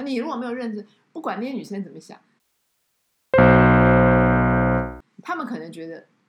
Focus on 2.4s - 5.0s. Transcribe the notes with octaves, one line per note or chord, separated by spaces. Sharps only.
B1 C5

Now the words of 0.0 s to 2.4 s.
啊，你如果没有认真，不管那些女生怎么想，